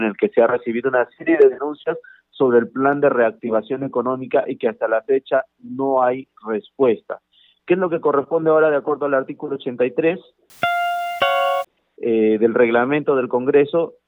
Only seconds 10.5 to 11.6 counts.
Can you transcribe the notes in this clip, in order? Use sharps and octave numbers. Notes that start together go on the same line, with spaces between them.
F5
C#5 F5 F#5